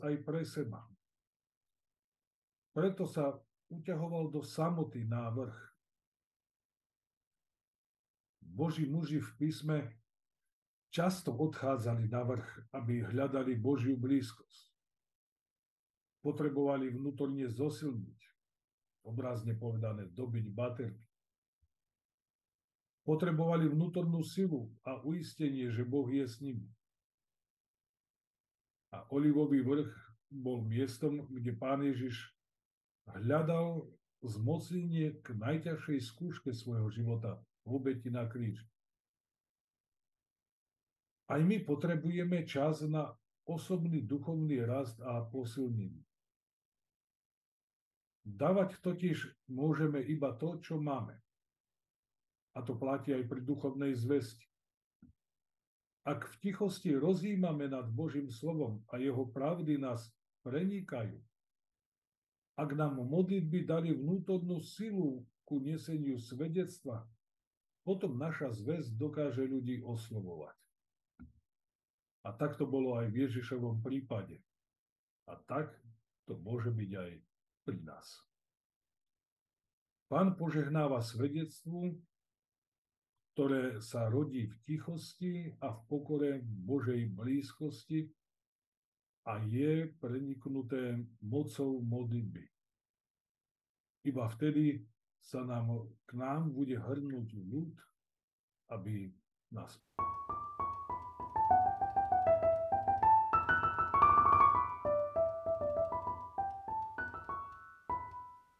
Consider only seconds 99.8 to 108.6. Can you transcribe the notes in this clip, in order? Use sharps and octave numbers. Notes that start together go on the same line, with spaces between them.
C#6
D6
C#6
B5
B5
A5
F#5
G5
G5
G5
F#5
E5
E5
G5
G5
A5
E6
F#6
E6
E6
C#6
D6
C#6
D6
C#6
D6
C#6
B5
D5
E5
E5
D5
E5
B5
B5
G5
A5
F#6
E6
C#6
B5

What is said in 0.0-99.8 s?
aj pre seba. Preto sa uťahoval do samoty na vrch. Boží muži v písme často odchádzali na vrch, aby hľadali Božiu blízkosť. Potrebovali vnútorne zosilniť, obrazne povedané, dobiť baterky. Potrebovali vnútornú silu a uistenie, že Boh je s nimi. A Olivový vrch bol miestom, kde pán Ježiš hľadal zmocnenie k najťažšej skúške svojho života, obeti na kríž. Aj my potrebujeme čas na osobný duchovný rast a posilnenie. Dávať totiž môžeme iba to, čo máme. A to platí aj pri duchovnej zvesti. Ak v tichosti rozímame nad Božím slovom a jeho pravdy nás prenikajú, ak nám modlitby dali vnútornú silu ku neseniu svedectva, potom naša zväzť dokáže ľudí oslovovať. A tak to bolo aj v Ježišovom prípade. A tak to môže byť aj pri nás. Pán požehnáva svedectvu, ktoré sa rodí v tichosti a v pokore Božej blízkosti a je preniknuté mocou modlitby. Iba vtedy sa nám, k nám bude hrnúť ľud, aby nás